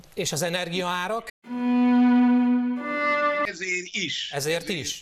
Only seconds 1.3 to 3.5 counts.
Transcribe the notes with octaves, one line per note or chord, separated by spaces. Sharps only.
B3
D4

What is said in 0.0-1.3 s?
És az energiaárak?